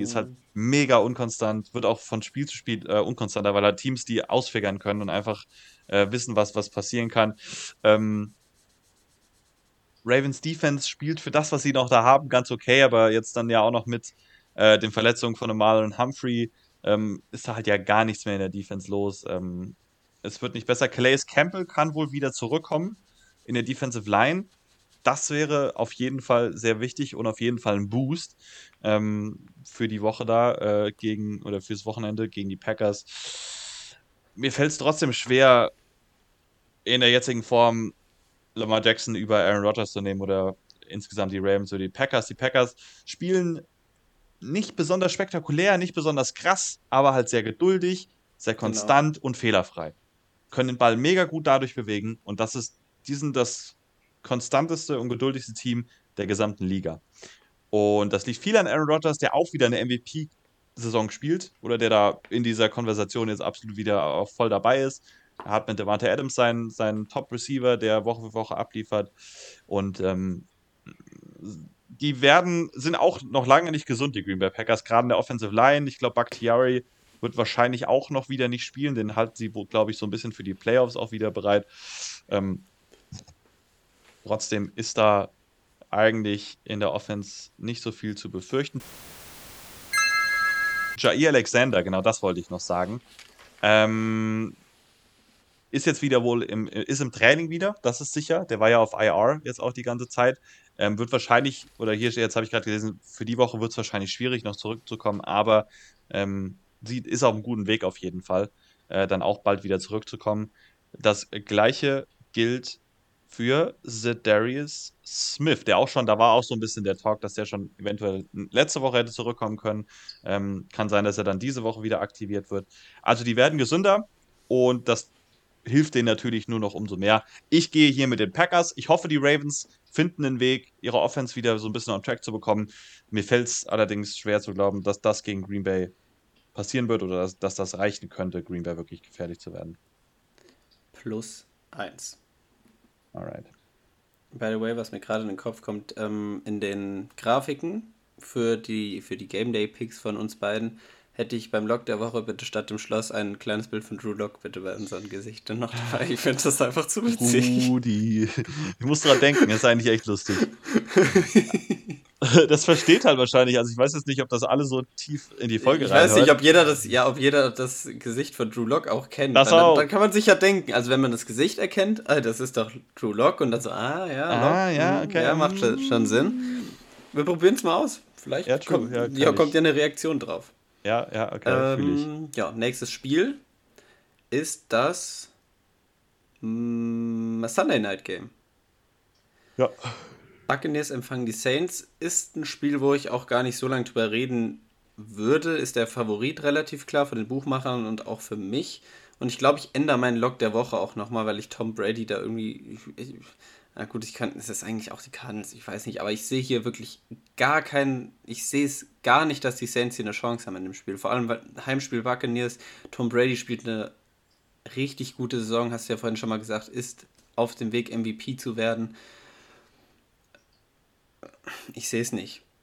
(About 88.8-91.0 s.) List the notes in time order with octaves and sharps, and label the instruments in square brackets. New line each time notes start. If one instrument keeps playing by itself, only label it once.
[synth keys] E6 C7 [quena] G#6